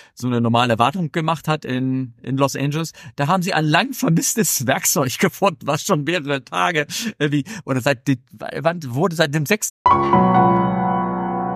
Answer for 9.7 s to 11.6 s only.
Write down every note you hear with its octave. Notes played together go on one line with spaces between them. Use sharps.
B5
C#2 C#6
B2 F#3 B5
C#2 F#5